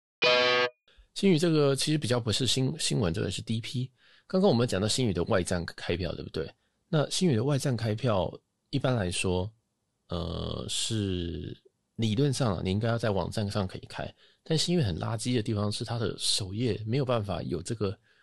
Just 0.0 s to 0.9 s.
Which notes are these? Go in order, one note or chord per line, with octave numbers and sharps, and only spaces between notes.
B4 D#5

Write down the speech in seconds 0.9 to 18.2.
星宇这个其实比较不是新新闻，这个是 DP。刚刚我们讲到星宇的外站开票，对不对？那星宇的外站开票，一般来说，呃，是理论上你应该要在网站上可以开，但星宇很垃圾的地方是它的首页没有办法有这个